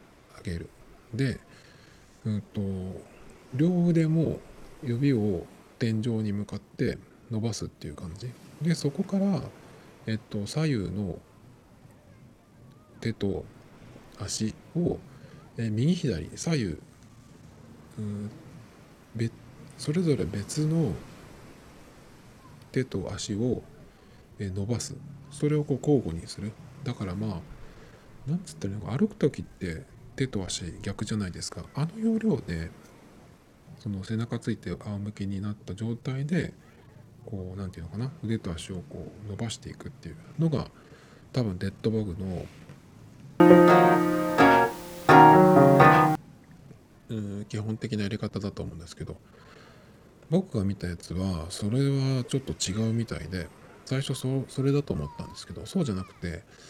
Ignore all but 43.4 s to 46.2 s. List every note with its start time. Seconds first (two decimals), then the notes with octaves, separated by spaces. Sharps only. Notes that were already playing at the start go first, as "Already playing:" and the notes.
Already playing: F3 D#4
43.50 F3
43.68 D#3 F#3 A#3
44.38 B2 A#3 C#4 F#4 A#4
45.09 B2 D#3 A#3 C#4 F#4 A#4
45.33 F#3
45.56 C#3
45.80 A#2 D#3 F3 B3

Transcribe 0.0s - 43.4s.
上げる。で、うんと、両腕も指を天井に向かって伸ばすっていう感じ。で、そこから、えっと、左右の手と足を、え右左左右別それぞれ別の手と足を伸ばす。それをこう交互にする。だからまあなんつったらいいのか。歩く時って手と足逆じゃないですか。あの要領でその背中ついて仰向けになった状態でこう何て言うのかな。腕と足をこう伸ばしていくっていうのが多分デッドバグの